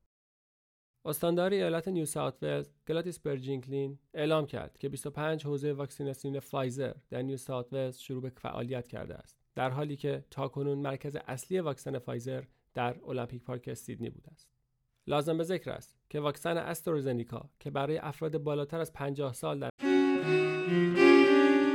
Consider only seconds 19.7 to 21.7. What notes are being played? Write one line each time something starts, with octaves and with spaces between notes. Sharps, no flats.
C#4 F#4
D#3 F#4
F3
C#4 F4 G4
C#4 D4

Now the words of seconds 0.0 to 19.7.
استاندار ایالت نیو ساوت ولز گلادیس برجیکلیان اعلام کرد که 25 حوزه واکسیناسیون فایزر در نیو ساوت ولز شروع به فعالیت کرده است. در حالی که تاکنون مرکز اصلی واکسن فایزر در المپیک پارک سیدنی بوده است لازم به ذکر است که واکسن استرازنیکا که برای افراد بالاتر از 50 سال در